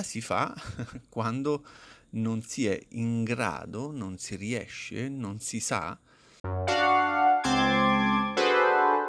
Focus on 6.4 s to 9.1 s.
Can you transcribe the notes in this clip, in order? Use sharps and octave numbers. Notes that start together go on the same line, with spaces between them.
F#2
D4 F#4 D5 F5 F#5
C#2 C4 A5 C6 D6 G#6
D4 F#4 G#4 A4 B4 C5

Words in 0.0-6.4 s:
si fa quando non si è in grado, non si riesce, non si sa